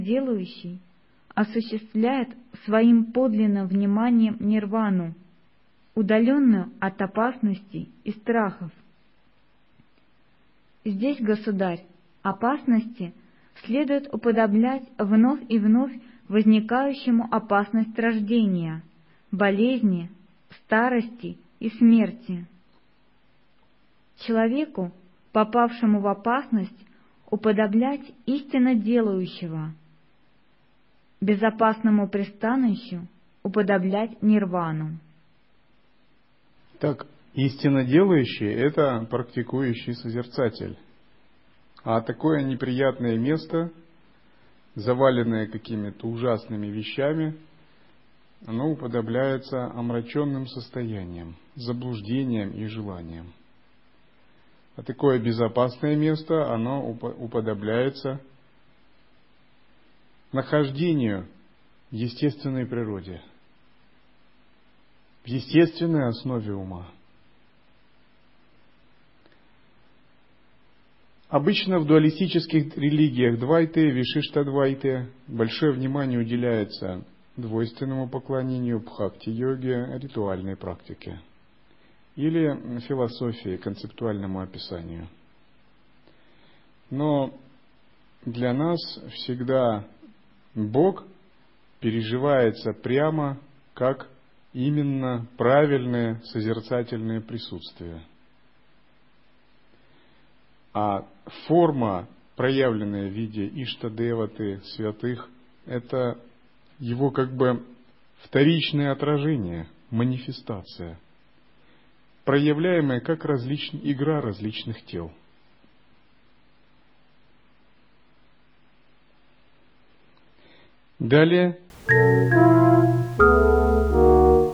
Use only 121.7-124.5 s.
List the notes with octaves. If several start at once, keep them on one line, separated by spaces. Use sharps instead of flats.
F#2 B2 A4 G#6 A#6
F3 E4 F4 G#6
C#2 A3 B3 G#4 D#6 F6
D#3 A#3 F#4